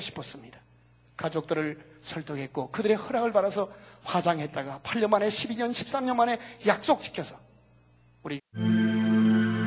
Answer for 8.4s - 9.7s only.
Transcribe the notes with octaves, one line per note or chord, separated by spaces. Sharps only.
A2 F3 A3 G6
F#6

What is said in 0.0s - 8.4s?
싶었습니다. 가족들을 설득했고 그들의 허락을 받아서 화장했다가 8년 만에 12년, 13년 만에 약속 지켜서 우리